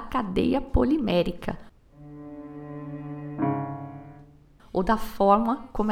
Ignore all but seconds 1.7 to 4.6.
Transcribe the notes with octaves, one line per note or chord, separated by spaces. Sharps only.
D3 C#4
G#2 C#3